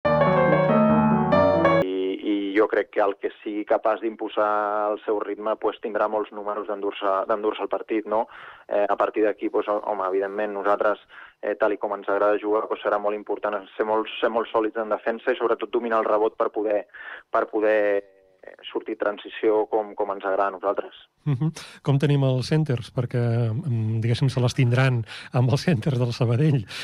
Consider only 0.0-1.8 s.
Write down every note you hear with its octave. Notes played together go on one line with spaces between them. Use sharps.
D#2 D5
C#5
F#3
C5
D#3 C#5
A3 D#5
D#2
F#3
F#2 D5
E3
C#5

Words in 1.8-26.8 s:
I jo crec que el que sigui capaç d'imposar el seu ritme pues, tindrà molts números d'endur-se d'endur el partit. No? Eh, a partir d'aquí, pues, home, evidentment, nosaltres, eh, tal i com ens agrada jugar, pues, serà molt important ser molt, ser molt sòlids en defensa i sobretot dominar el rebot per poder, per poder sortir transició com, com ens agrada a nosaltres. Uh -huh. Com tenim els centers? Perquè, mm, diguéssim, se les tindran amb els centers del Sabadell